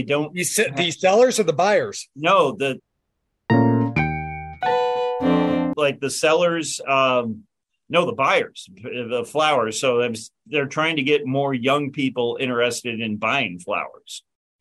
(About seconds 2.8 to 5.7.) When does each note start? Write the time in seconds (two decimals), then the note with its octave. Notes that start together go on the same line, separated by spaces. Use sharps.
3.50 A#2 A3 A#3 C#4 A#5
3.96 D#2 G5 C#7 D7
4.63 B4 F#5 A5
5.22 F2 C4 D4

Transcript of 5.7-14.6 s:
like the sellers. Um, no, the buyers, the flowers. So they're trying to get more young people interested in buying flowers.